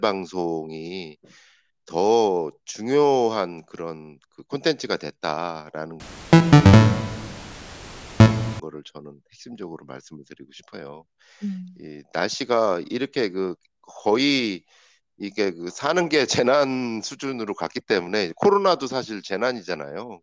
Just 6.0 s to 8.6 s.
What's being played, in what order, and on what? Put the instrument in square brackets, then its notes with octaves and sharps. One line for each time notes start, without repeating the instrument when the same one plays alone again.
[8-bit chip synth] E3
D3
G2
A2
A2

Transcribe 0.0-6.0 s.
방송이 더 중요한 그런 그 콘텐츠가 됐다라는